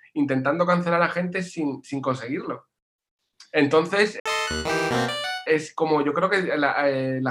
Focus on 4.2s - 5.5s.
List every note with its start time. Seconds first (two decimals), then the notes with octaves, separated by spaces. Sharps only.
4.26 A4 D#5 C6
4.47 D#2 F#6
4.65 D#3 E3 G4
4.90 B2 A#3 C4
5.08 D5
5.24 F#5